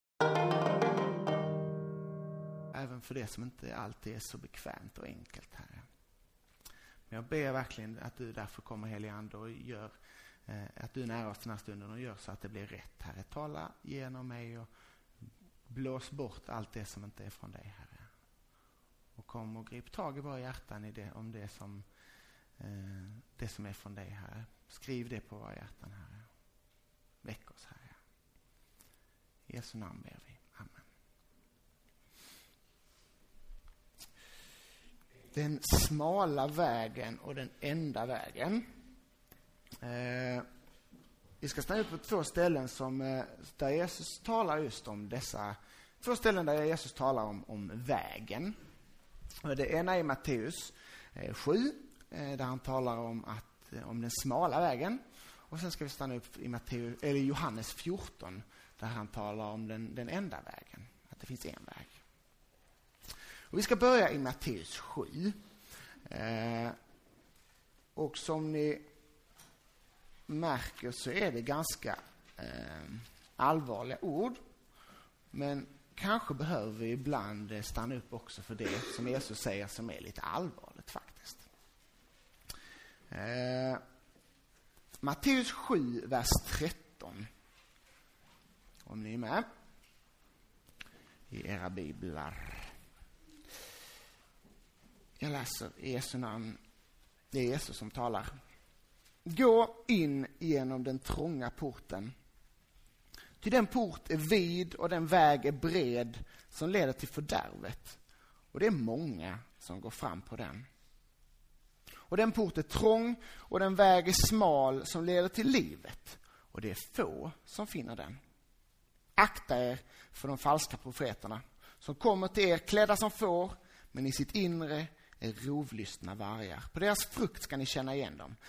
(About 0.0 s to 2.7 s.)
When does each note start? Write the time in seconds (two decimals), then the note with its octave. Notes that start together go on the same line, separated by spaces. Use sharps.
0.20 D#3 G4 A#4
0.35 F4 A4
0.44 F3
0.51 D#4 G4
0.62 F4
0.66 G3 C4 D#4
0.82 A#3 D4
0.89 G3
0.97 C4 D#4
1.12 G3
1.27 D#3 D#4 G4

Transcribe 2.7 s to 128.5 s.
även för det som inte alltid är så bekvämt och enkelt, Herre. Men jag ber verkligen att du därför kommer, helige Ande, och gör eh, att du är nära oss den här stunden och gör så att det blir rätt, Herre. Tala genom mig och blås bort allt det som inte är från dig, Herre. Och kom och grip tag i våra hjärtan i det, om det som, eh, det som är från dig, Herre. Skriv det på våra hjärtan, Herre. Väck oss, Herre. I Jesu namn ber vi. Amen. Den smala vägen och den enda vägen. Eh, vi ska stanna upp på två ställen som, eh, där Jesus talar just om dessa... Två ställen där Jesus talar om, om vägen. Det ena är Matteus eh, 7, eh, där han talar om, att, eh, om den smala vägen. Och sen ska vi stanna upp i Matteus, eller Johannes 14 där han talar om den, den enda vägen, att det finns en väg. Och vi ska börja i Matteus 7. Eh, och som ni märker så är det ganska eh, allvarliga ord. Men kanske behöver vi ibland eh, stanna upp också för det som Jesus säger som är lite allvarligt faktiskt. Eh, Matteus 7, vers 13. Om ni är med i era biblar. Jag läser i Jesu namn. Det är Jesus som talar. Gå in genom den trånga porten. Ty den port är vid och den väg är bred som leder till fördärvet. Och det är många som går fram på den. Och den port är trång och den väg är smal som leder till livet. Och det är få som finner den. Akta er för de falska profeterna som kommer till er klädda som får, men i sitt inre är rovlystna vargar. På deras frukt ska ni känna igen dem.